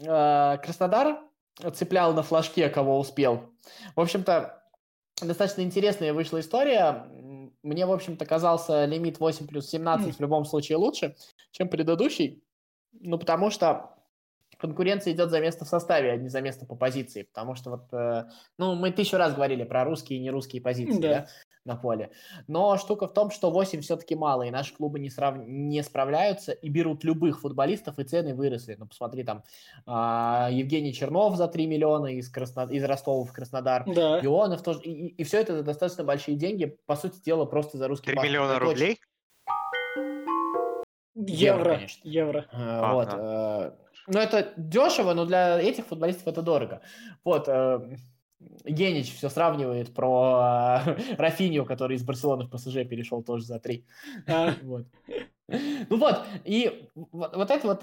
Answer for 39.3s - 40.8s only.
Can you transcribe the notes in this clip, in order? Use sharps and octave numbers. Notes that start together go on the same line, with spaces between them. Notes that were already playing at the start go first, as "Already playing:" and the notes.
G5 G#5 A#5 D6 D#6
B4 F#6 A#6 C7 G7
D4 C5
E4 A5 C6 C#6
F#4 G4 A#4 B4 F5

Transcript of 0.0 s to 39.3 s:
э, Краснодар цеплял на флажке, кого успел. В общем-то, достаточно интересная вышла история. Мне, в общем-то, казался лимит 8 плюс 17 в любом случае лучше, чем предыдущий. Ну, потому что конкуренция идет за место в составе, а не за место по позиции. Потому что вот, э, ну, мы тысячу раз говорили про русские и нерусские позиции, да. да, на поле. Но штука в том, что 8 все-таки мало, и наши клубы не, срав... не справляются и берут любых футболистов, и цены выросли. Ну, посмотри, там, э, Евгений Чернов за 3 миллиона из, Красно... из Ростова в Краснодар, да. Ионов тоже. И, и все это достаточно большие деньги, по сути дела, просто за русский 3 паспорт. миллиона рублей?